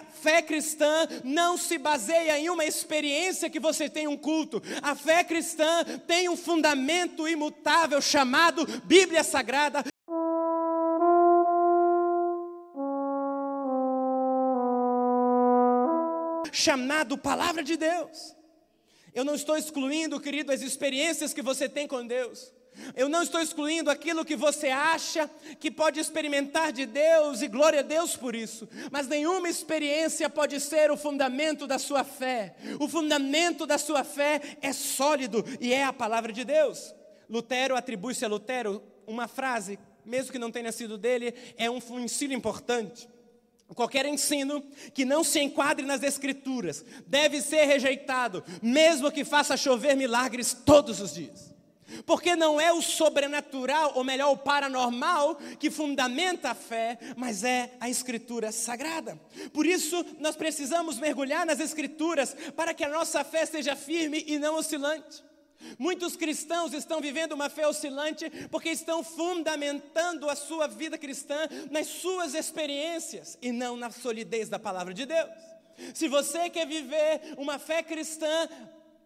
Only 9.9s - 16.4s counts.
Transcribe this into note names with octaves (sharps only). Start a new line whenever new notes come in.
E4
F4
F4
C#4
C4
B3
E4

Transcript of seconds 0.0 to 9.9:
fé cristã não se baseia em uma experiência que você tem um culto. A fé cristã tem um fundamento imutável chamado Bíblia Sagrada,